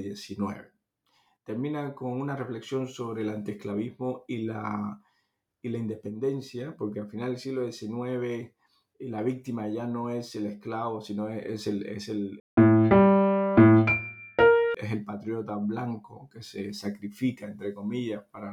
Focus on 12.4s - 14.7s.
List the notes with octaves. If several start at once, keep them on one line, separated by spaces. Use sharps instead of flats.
A2
G3
A2
D7
A#4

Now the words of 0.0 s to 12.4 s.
XIX. Termina con una reflexión sobre el antiesclavismo y la, y la independencia, porque al final del siglo XIX la víctima ya no es el esclavo, sino es el, es el,